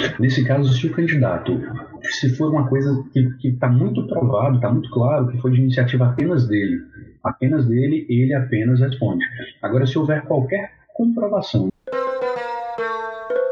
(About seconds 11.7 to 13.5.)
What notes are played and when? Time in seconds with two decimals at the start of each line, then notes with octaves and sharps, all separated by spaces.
11.87 C5
11.92 C4 B4
12.07 C5
12.21 B3 B4
12.36 A#3
12.78 A3 A#4
13.30 B4
13.36 C5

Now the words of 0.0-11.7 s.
Nesse caso, se o candidato, se for uma coisa que está muito provado, está muito claro que foi de iniciativa apenas dele, apenas dele, ele apenas responde. Agora, se houver qualquer comprovação